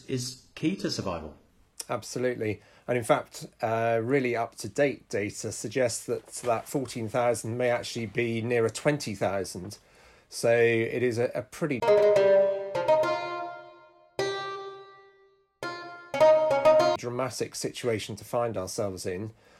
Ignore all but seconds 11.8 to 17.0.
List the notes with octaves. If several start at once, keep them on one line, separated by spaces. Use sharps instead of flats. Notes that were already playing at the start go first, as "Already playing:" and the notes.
A#3
G#3
G3
G#3
G3
F3
D#4
F4
G4
F4
C#4
D#4
C#4
D#4
F4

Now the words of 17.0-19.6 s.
dramatic situation to find ourselves in.